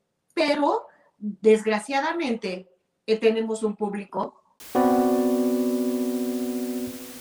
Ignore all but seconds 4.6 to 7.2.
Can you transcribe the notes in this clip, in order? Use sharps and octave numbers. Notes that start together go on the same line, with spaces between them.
B3 C4 F#4 B4 D5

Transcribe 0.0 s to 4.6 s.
pero desgraciadamente eh, tenemos un público